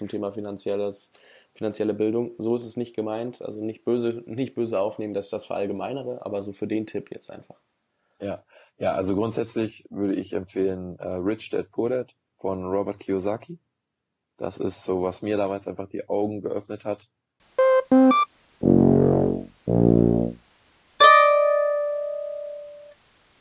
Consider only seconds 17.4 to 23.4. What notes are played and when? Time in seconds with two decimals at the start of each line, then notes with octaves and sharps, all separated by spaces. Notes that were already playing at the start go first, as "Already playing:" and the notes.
17.59 C5
17.92 C4
18.11 D6
18.63 F#1
19.67 A#1
21.00 D5 D#5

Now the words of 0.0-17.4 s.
zum Thema finanzielles, finanzielle Bildung. So ist es nicht gemeint. Also nicht böse, nicht böse aufnehmen, dass ich das verallgemeinere, aber so für den Tipp jetzt einfach. Ja, ja, also grundsätzlich würde ich empfehlen äh, Rich Dad Poor Dad von Robert Kiyosaki. Das ist so, was mir damals einfach die Augen geöffnet hat.